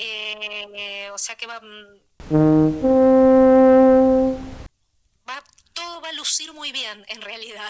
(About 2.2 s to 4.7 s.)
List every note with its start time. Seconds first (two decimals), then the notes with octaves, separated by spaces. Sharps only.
2.32 D#3
2.83 C4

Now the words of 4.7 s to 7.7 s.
va, todo va a lucir muy bien en realidad.